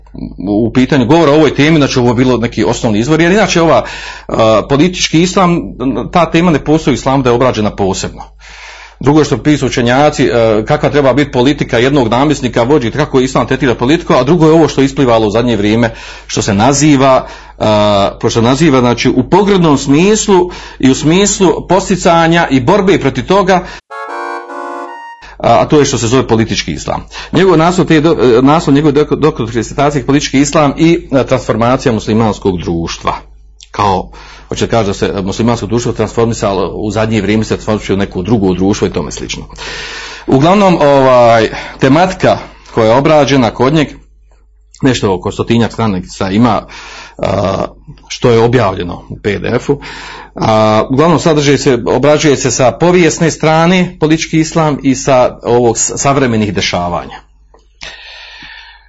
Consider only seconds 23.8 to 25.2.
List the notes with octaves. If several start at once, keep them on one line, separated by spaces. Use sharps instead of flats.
A4 C#5 F5 G#5
D4 F4 A#4 B4 G5 C#6
C#4 D4 F4 B4
A#5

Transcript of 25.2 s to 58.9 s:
a to je što se zove politički islam. Njegov naslov, te, naslov njegove doktorske disertacije politički islam i transformacija muslimanskog društva. Kao hoće kaže da se muslimansko društvo transformisalo u zadnje vrijeme se transformisalo u neko drugo društvo i tome slično. Uglavnom, ovaj, tematika koja je obrađena kod njeg, nešto oko stotinjak stranica ima, što je objavljeno u PDF-u. Uglavnom sadržaj se, obrađuje se sa povijesne strane politički islam i sa ovog savremenih dešavanja.